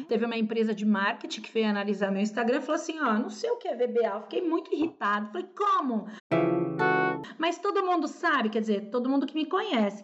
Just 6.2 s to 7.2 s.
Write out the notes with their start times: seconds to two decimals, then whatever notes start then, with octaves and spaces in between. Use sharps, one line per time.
6.32 C#3 E3 F3 G4 E5
6.79 C#2 F#4 A4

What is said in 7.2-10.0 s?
Mas todo mundo sabe, quer dizer, todo mundo que me conhece.